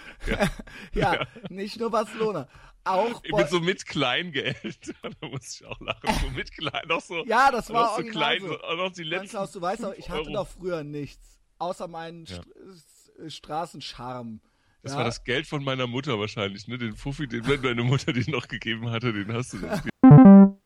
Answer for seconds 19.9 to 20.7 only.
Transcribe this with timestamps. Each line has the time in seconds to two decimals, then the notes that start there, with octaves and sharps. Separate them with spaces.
20.03 C4
20.11 D3
20.18 C4
20.25 G3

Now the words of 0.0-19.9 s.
Ja. Ja, nicht nur Barcelona. Auch Ich bin so mit Kleingeld. da muss ich auch lachen. So mit Klein, noch so. Ja, das war noch so klein, so. auch noch die letzten. Klaus, du weißt doch, ich hatte Euro. doch früher nichts. Außer meinen Ja. St Straßencharme. Das ja. war das Geld von meiner Mutter wahrscheinlich, ne? Den Fuffi, den wenn deine Mutter dir noch gegeben hatte, den hast du jetzt die